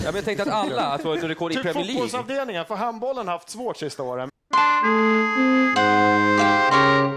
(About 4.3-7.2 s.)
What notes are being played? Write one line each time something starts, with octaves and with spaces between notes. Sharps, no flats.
D4 A5 C6
A3 G#4
C4
G#2 C5 F#5
G4 F5 G5
C#3 G4 A#4 C#5 C6